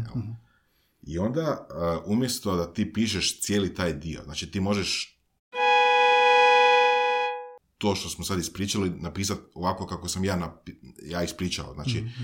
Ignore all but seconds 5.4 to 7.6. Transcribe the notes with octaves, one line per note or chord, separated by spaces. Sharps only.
B4 G#5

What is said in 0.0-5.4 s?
jel? I onda, uh, umjesto da ti pišeš cijeli taj dio, znači ti možeš